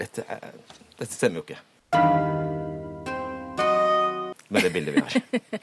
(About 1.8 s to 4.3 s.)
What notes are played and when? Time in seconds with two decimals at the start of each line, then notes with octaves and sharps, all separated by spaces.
1.93 E2 G2 D#3 F5 B5
3.06 C4 C5
3.57 F#3 D#5 F#5 C6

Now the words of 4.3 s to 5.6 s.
med det bildet vi har.